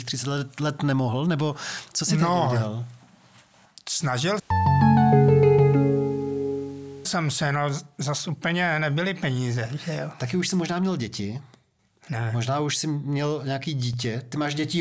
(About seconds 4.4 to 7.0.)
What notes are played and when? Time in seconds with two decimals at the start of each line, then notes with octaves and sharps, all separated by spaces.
4.50 F#2 A5
4.66 C#3 A5
4.81 A3 G#5
4.97 A3 F#5
5.12 C#3 G#4
5.27 F#2 A4
5.43 F#2 G#4
5.58 C#3 G#4
5.74 C#4 G#4